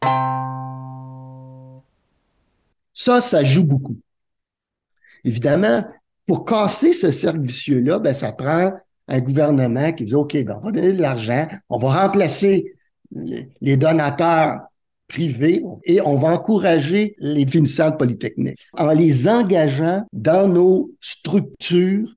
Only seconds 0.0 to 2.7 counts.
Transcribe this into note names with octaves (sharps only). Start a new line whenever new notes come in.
C3 G5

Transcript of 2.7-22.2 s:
ça, ça joue beaucoup. Évidemment, pour casser ce cercle vicieux-là, ben, ça prend un gouvernement qui dit, OK, ben, on va donner de l'argent, on va remplacer les donateurs privés et on va encourager les finissants de Polytechnique en les engageant dans nos structures,